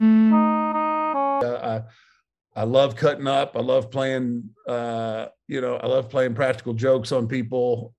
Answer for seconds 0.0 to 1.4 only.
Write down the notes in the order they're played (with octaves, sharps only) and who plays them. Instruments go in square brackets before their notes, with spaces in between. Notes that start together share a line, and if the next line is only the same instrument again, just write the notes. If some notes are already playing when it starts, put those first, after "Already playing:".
Already playing: [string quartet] A3
[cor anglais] D#4
D#4
C#4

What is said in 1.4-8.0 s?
I, I, I love cutting up. I love playing. Uh, you know, I love playing practical jokes on people.